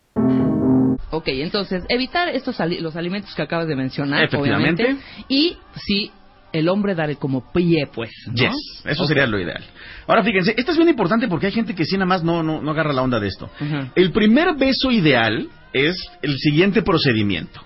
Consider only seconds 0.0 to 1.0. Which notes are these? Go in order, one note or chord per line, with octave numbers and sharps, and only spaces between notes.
C3 A3
D#3
C3